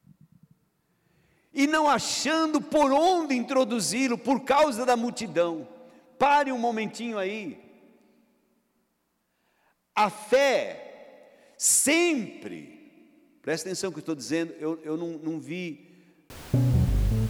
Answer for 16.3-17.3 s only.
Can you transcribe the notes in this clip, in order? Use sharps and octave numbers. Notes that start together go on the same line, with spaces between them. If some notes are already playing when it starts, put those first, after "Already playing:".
B2 C#4
D#2 B2 F#3
G1
A2